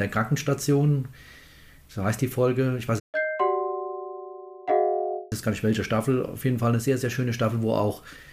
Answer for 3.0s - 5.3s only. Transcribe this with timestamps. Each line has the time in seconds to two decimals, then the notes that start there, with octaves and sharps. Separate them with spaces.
3.14 D#5 G6 C7
3.39 F#4 G4 D5 F#5 C6
4.68 F#4 G#4 D#5 F5 F#5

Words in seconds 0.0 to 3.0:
der Krankenstation. So heißt die Folge. Ich weiß